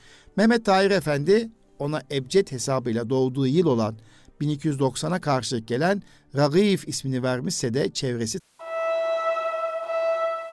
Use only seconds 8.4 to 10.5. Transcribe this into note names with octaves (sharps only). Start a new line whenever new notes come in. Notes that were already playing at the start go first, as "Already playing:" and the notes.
E5
E5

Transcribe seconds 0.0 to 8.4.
Mehmet Tahir Efendi ona ebced hesabıyla doğduğu yıl olan 1290'a karşılık gelen Ragif ismini vermişse de çevresi